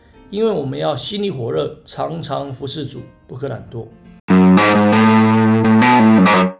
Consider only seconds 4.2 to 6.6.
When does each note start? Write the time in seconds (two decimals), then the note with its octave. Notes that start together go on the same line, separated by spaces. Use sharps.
4.30 F#2
4.57 G#2
4.75 G#2
4.92 A2
5.64 A2
5.82 B2
5.99 A2
6.18 F#2
6.26 G#2
6.33 F#2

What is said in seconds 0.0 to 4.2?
因为我们要心里火热，常常服侍主，不可懒惰，